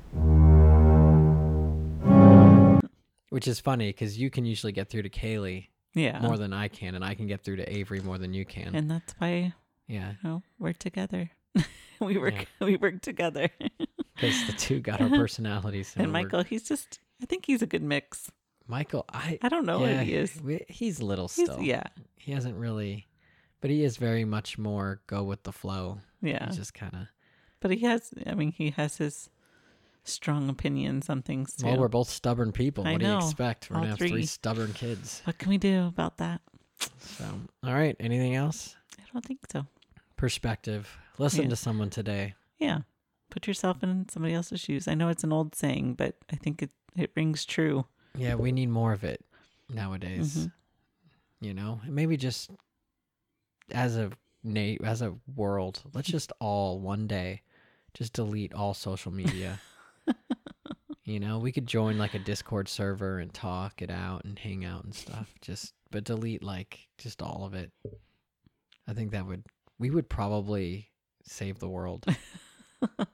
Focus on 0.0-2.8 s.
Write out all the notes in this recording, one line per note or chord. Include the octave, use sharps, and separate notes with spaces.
D#2
F#1 G#2 C3 E3 G3 C#4